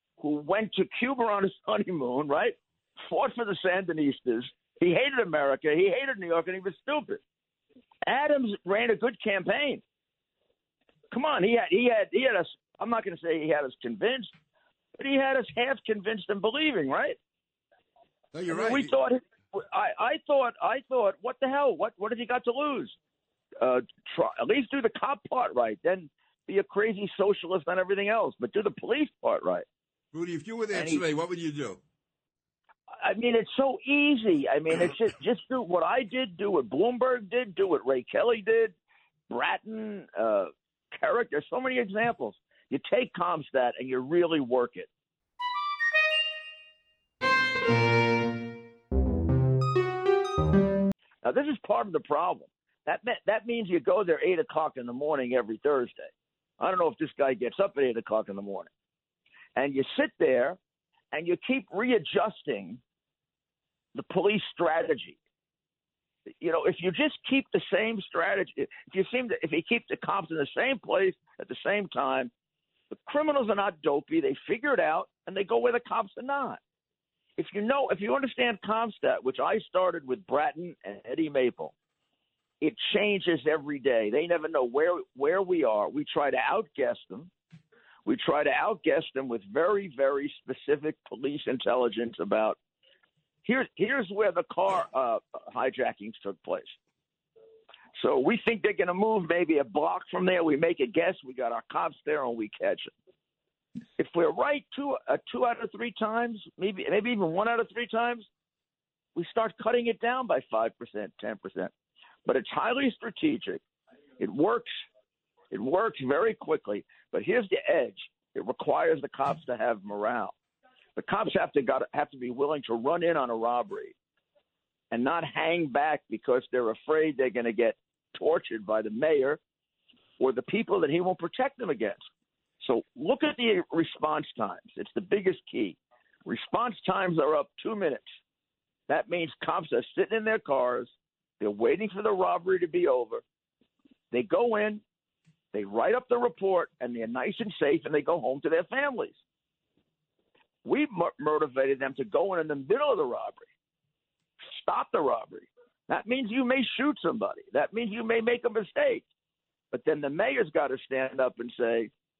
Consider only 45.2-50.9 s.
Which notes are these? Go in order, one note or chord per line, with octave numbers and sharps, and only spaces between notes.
B5
D6
A#6
D#5
F7
C5
A#2 A#4
C2
E2
C3
D#6
F#4
G4
D#6
D#2
G3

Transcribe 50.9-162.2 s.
Now, this is part of the problem. That that means you go there eight o'clock in the morning every Thursday. I don't know if this guy gets up at eight o'clock in the morning, and you sit there and you keep readjusting the police strategy you know, if you just keep the same strategy, if you seem to, if you keep the cops in the same place at the same time, the criminals are not dopey. They figure it out and they go where the cops are not. If you know, if you understand CompStat, which I started with Bratton and Eddie Maple, it changes every day. They never know where where we are. We try to outguess them. We try to outguess them with very very specific police intelligence about here's here's where the car uh, hijackings took place. So we think they're going to move maybe a block from there. We make a guess. We got our cops there, and we catch them. If we're right two uh, two out of three times, maybe maybe even one out of three times, we start cutting it down by five percent, ten percent. But it's highly strategic. It works. It works very quickly. But here's the edge: it requires the cops to have morale the cops have to got have to be willing to run in on a robbery and not hang back because they're afraid they're going to get tortured by the mayor or the people that he won't protect them against. So look at the response times. It's the biggest key. Response times are up two minutes. That means cops are sitting in their cars. They're waiting for the robbery to be over. They go in, they write up the report, and they're nice and safe, and they go home to their families we mo- motivated them to go in in the middle of the robbery, stop the robbery. That means you may shoot somebody. That means you may make a mistake. But then the mayor's got to stand up and say,